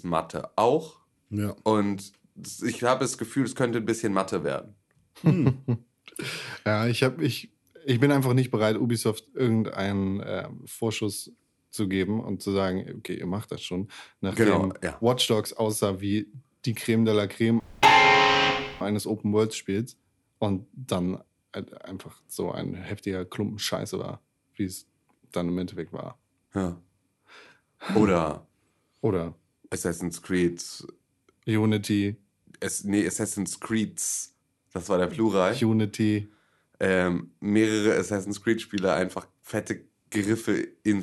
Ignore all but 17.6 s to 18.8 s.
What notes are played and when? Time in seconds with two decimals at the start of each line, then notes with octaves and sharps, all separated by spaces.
17.83 C#3 C4 G#4 A4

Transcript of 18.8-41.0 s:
eines Open-World-Spiels und dann halt einfach so ein heftiger Klumpen Scheiße war, wie es dann im Endeffekt war. Ja. Oder Oder Assassin's Creed. Unity, Es, nee, Assassin's Creeds. Das war der Plural. Unity. Ähm, mehrere Assassin's Creed-Spiele einfach fette Griffe in